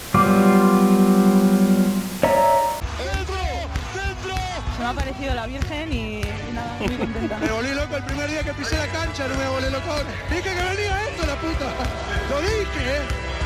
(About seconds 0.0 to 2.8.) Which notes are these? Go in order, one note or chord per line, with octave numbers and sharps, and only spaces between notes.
F#3 G3 B3 F4 D6
C#5 D5 E5 A#5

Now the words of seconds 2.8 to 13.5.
¡Dentro! ¡Dentro! Se me ha parecido la Virgen y, y nada, muy contenta. Me volví loco el primer día que pisé la cancha, no me volví loco. Dije que venía esto, la puta. Lo dije, ¿eh?